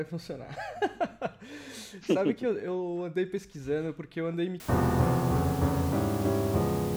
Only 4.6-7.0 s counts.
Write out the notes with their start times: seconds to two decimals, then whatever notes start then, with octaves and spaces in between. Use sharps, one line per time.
4.69 E1 E2 C3 F3
4.99 E1 E2 C3 F3
5.30 F1 E2 C#3
5.61 F1 E2 C#3
5.92 G#2 G3 C#4 E4 G4
6.23 G#2 G3 C#4 E4 G4
6.54 E2 C#3 F3 G#3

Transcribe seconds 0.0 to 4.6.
funcionar. Sabe que eu, eu andei pesquisando porque eu andei me